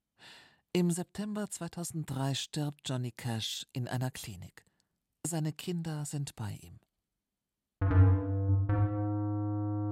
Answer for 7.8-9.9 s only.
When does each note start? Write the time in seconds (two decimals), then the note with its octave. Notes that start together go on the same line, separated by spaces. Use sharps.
7.81 G2
7.90 F#2
8.01 G2
8.69 G#2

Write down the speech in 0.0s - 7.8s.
Im September 2003 stirbt Johnny Cash in einer Klinik. Seine Kinder sind bei ihm.